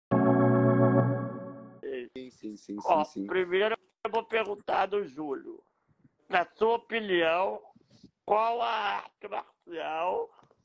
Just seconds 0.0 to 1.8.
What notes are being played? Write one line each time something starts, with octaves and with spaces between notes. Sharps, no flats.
B2 F#3 A3 C#4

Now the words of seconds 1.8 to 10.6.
Sim, sim, sim, sim, sim. Primeiro eu vou perguntar do Júlio. Na sua opinião, qual a arte marcial